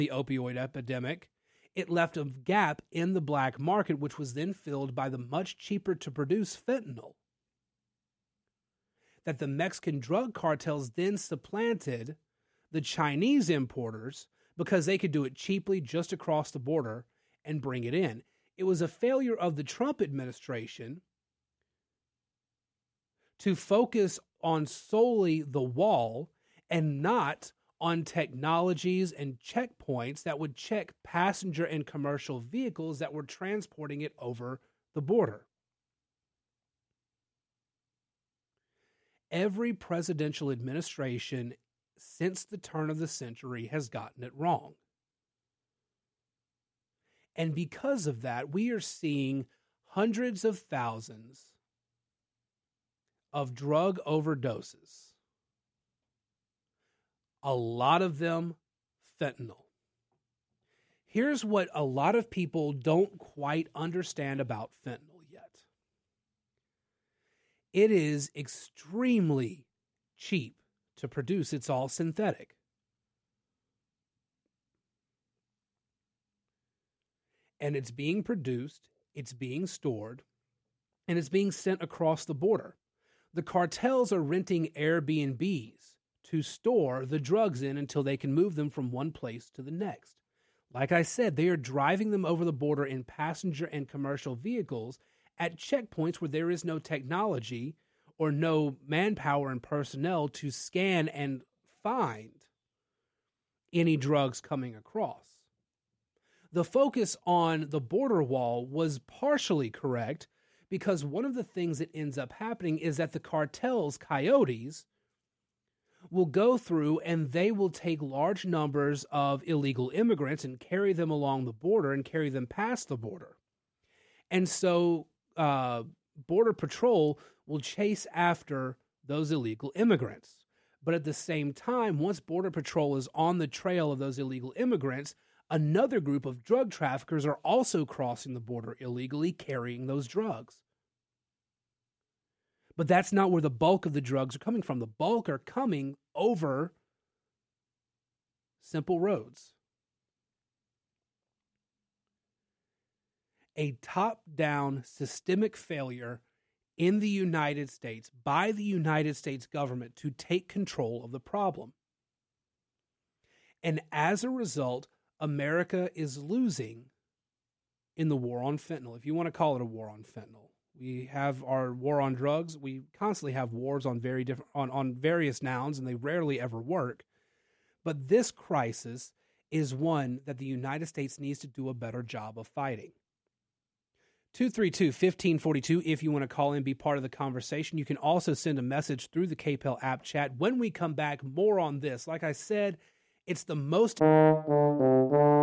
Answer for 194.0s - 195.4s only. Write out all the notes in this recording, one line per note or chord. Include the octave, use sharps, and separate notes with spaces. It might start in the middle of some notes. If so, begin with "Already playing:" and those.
Already playing: D#3
D3
C3
D3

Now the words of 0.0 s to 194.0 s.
the opioid epidemic, it left a gap in the black market, which was then filled by the much cheaper to produce fentanyl. That the Mexican drug cartels then supplanted the Chinese importers because they could do it cheaply just across the border and bring it in. It was a failure of the Trump administration to focus on solely the wall and not on technologies and checkpoints that would check passenger and commercial vehicles that were transporting it over the border. Every presidential administration since the turn of the century has gotten it wrong. And because of that, we are seeing hundreds of thousands of drug overdoses. A lot of them fentanyl. Here's what a lot of people don't quite understand about fentanyl yet it is extremely cheap to produce. It's all synthetic. And it's being produced, it's being stored, and it's being sent across the border. The cartels are renting Airbnbs to store the drugs in until they can move them from one place to the next. Like I said, they are driving them over the border in passenger and commercial vehicles at checkpoints where there is no technology or no manpower and personnel to scan and find any drugs coming across. The focus on the border wall was partially correct because one of the things that ends up happening is that the cartels, coyotes, will go through and they will take large numbers of illegal immigrants and carry them along the border and carry them past the border. And so, uh, Border Patrol will chase after those illegal immigrants. But at the same time, once Border Patrol is on the trail of those illegal immigrants, another group of drug traffickers are also crossing the border illegally carrying those drugs. But that's not where the bulk of the drugs are coming from. The bulk are coming over simple roads. A top down systemic failure in the United States by the United States government to take control of the problem. And as a result, America is losing in the war on fentanyl, if you want to call it a war on fentanyl. We have our war on drugs. We constantly have wars on very different on, on various nouns, and they rarely ever work. But this crisis is one that the United States needs to do a better job of fighting. 232 1542 if you want to call in be part of the conversation you can also send a message through the kpel app chat when we come back more on this like i said it's the most